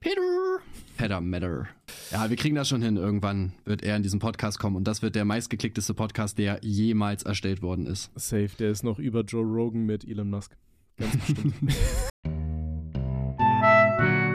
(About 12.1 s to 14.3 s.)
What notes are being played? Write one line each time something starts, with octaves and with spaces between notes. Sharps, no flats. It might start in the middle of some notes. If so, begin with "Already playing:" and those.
D#2
C2
G#2 B2 A5
E5
A#2 D3 F#3 F#4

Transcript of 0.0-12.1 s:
Peter. Peter Matter. Ja, wir kriegen das schon hin. Irgendwann wird er in diesen Podcast kommen und das wird der meistgeklickteste Podcast, der jemals erstellt worden ist. Safe, der ist noch über Joe Rogan mit Elon Musk. Ganz bestimmt.